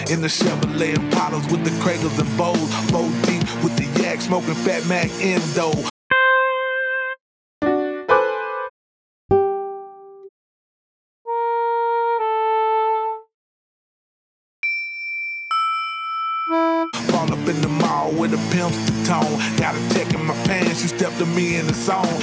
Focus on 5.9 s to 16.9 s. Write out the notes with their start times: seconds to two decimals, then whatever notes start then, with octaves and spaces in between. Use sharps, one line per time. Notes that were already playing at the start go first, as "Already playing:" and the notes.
6.11 C5
7.62 D4 F#4
8.08 A4 B4 C5 G#5 D6 F#6
9.31 G4
11.27 A#4
12.19 A4
14.63 D7
15.51 E6
16.49 E4